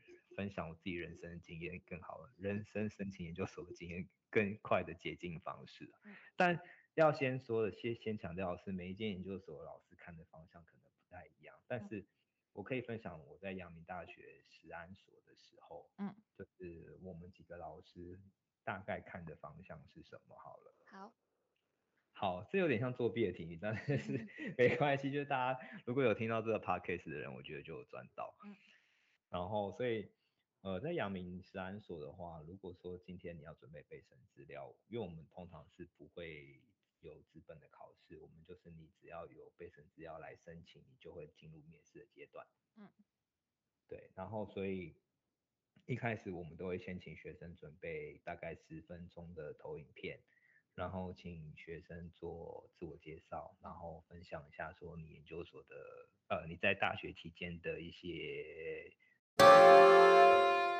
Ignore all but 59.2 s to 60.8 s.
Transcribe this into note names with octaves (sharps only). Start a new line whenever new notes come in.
F3 A#3 F4 G4 A4 C#5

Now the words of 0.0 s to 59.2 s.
分享我自己人生的经验更好，人生申请研究所的经验更快的捷径方式。嗯，但。要先说的，先先强调的是，每一间研究所老师看的方向可能不太一样，但是我可以分享我在阳明大学实安所的时候，嗯，就是我们几个老师大概看的方向是什么？好了，好，好，这有点像作弊的题，但是 没关系，就是大家如果有听到这个 podcast 的人，我觉得就有赚到，嗯，然后所以。呃，在阳明实安所的话，如果说今天你要准备备审资料，因为我们通常是不会有资本的考试，我们就是你只要有备审资料来申请，你就会进入面试的阶段。嗯，对，然后所以一开始我们都会先请学生准备大概十分钟的投影片，然后请学生做自我介绍，然后分享一下说你研究所的呃你在大学期间的一些。